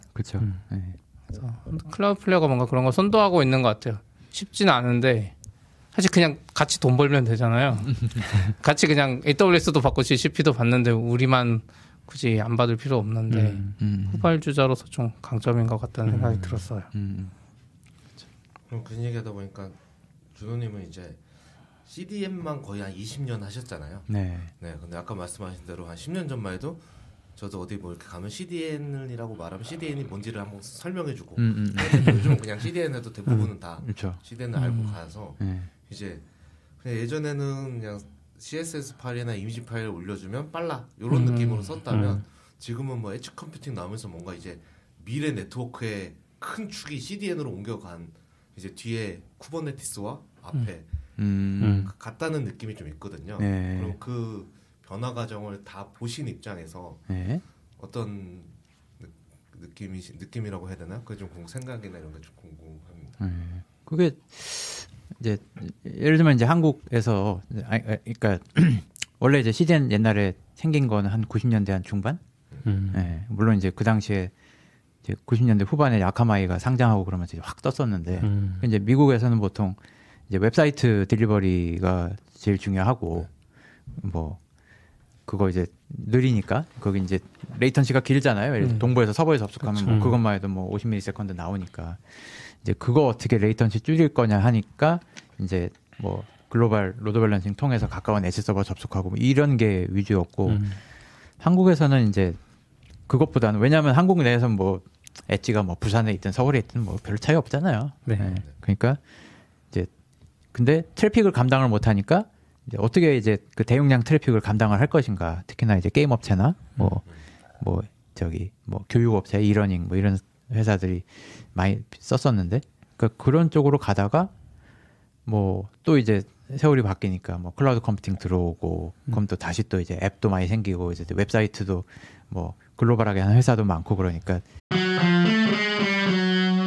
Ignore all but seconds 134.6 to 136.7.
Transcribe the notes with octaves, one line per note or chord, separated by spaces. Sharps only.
F#3
F3
A3
G3
G#3
G3
F#3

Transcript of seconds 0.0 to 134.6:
그렇죠. 네. 그래서 클라우드 플레이어가 뭔가 그런 걸 선도하고 있는 것 같아요. 쉽지는 않은데 사실 그냥 같이 돈 벌면 되잖아요. 같이 그냥 AWS도 받고 GCP도 받는데 우리만 굳이 안 받을 필요 없는데 음. 음. 후발주자로서 좀 강점인 것 같다는 생각이 들었어요. 음. 그럼 그 얘기하다 보니까 준호님은 이제 CDN만 거의 한 20년 하셨잖아요. 네. 네, 근데 아까 말씀하신 대로 한 10년 전만 해도 저도 어디 뭐 이렇게 가면 CDN이라고 말하면 CDN이 뭔지를 한번 설명해주고 음, 음. 요즘 그냥 CDN 해도 대부분은 다 그렇죠. CDN을 알고 가서 네. 이제 그냥 예전에는 그냥 CSS 파일이나 이미지 파일 올려주면 빨라 이런 음. 느낌으로 썼다면 지금은 뭐 엣지 컴퓨팅 나오면서 뭔가 이제 미래 네트워크의 큰 축이 CDN으로 옮겨간 이제 뒤에 쿠버네티스와 앞에 음. 음. 그 같다는 느낌이 좀 있거든요. 네. 그럼 그 변화 과정을 다 보신 입장에서 네. 어떤 느, 느낌이 느낌이라고 해야 되나? 그좀 생각이나 이런 게 좀 궁금합니다. 네. 그게 이제 예를 들면 이제 한국에서 아, 그러니까 원래 이제 CDN 옛날에 생긴 거는 한 90년대 한 중반. 음. 예, 물론 이제 그 당시에 이제 90년대 후반에 Akamai가 상장하고 그러면서 이제 확 떴었는데 음. 이제 미국에서는 보통 이제 웹사이트 delivery가 제일 중요하고 뭐 그거 이제 느리니까 거기 이제 latency가 길잖아요. 음. 동부에서 서버에 접속하면. 뭐 그것만 해도 뭐 50ms 나오니까 이제 그거 어떻게 latency 줄일 거냐 하니까 이제 뭐 global load balancing 통해서 가까운 엣지 서버 접속하고 뭐 이런 게 위주였고 음. 한국에서는 이제 그것보다는 왜냐하면 한국 내에서는 뭐 엣지가 뭐 부산에 있든 서울에 있든 뭐 별 차이 없잖아요. 네. 그러니까 이제 근데 트래픽을 감당을 못 하니까 이제 어떻게 이제 그 대용량 트래픽을 감당을 할 것인가 특히나 이제 게임 업체나 뭐뭐 저기 뭐 교육 업체 이러닝 뭐 이런 회사들이 많이 썼었는데 그러니까 그런 쪽으로 가다가 뭐 또 이제 세월이 바뀌니까 뭐 클라우드 컴퓨팅 들어오고 그럼 또 다시 또 이제 앱도 많이 생기고 이제 웹사이트도 뭐 글로벌하게 하는 회사도 많고 그러니까